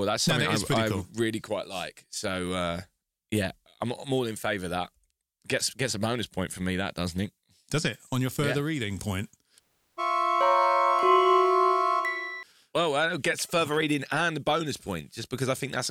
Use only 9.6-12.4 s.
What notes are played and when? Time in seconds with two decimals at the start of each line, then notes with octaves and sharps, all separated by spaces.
9.98 F4 E5 C#6
10.41 C#5 A#5
10.99 F#4 C6
12.05 B6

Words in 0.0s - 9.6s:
That's No, something I, pretty I cool. really quite like. So uh, yeah, I'm, I'm all in favour of that. Gets gets a bonus point for me. That doesn't it? Does it on your further Yeah. reading point?